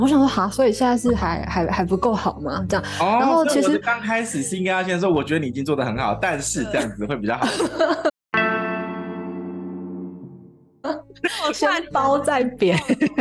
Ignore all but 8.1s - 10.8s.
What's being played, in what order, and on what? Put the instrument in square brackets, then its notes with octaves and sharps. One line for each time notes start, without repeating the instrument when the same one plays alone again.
[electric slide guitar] F#2 F3 [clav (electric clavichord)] A3 E5